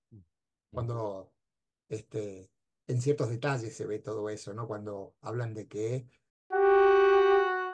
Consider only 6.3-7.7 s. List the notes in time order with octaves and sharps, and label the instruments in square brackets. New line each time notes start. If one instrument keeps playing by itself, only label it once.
[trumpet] F#4 [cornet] G4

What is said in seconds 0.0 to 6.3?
Cuando este, en ciertos detalles se ve todo eso, ¿no? Cuando hablan de que